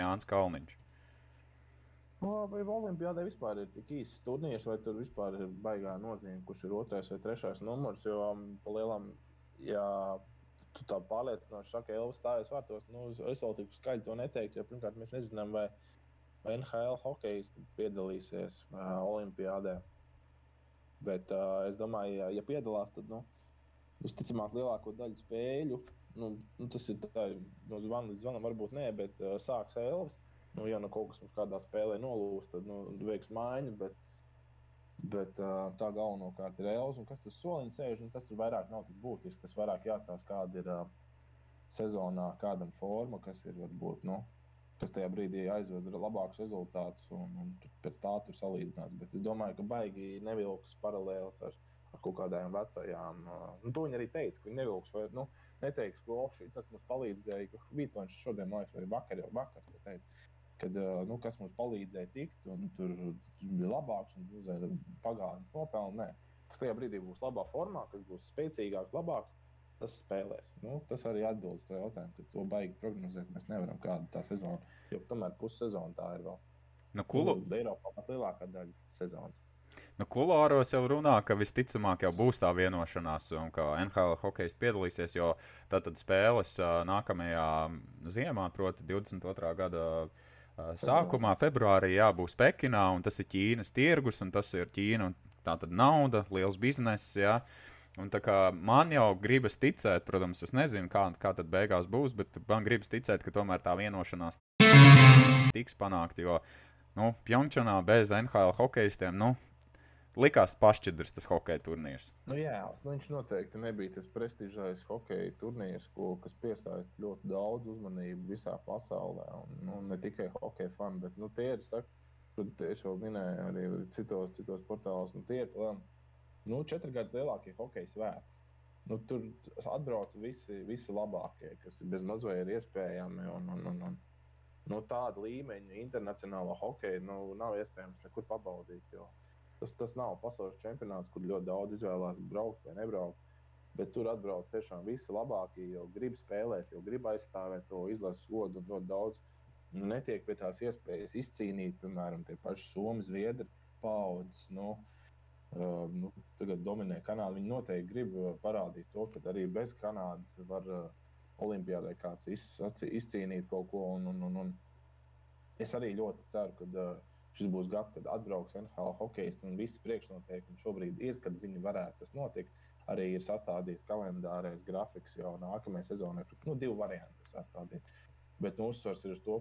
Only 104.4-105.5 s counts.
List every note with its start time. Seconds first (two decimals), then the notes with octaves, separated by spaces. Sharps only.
104.61 A3
104.73 C#3
104.84 C#3
104.96 C3